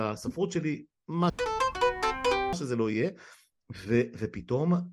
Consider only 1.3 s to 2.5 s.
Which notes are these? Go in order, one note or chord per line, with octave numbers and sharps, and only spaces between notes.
B4
A4
C5
F#4
B4
C4 A4
B4
G4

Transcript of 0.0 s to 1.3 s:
הספרות שלי, מה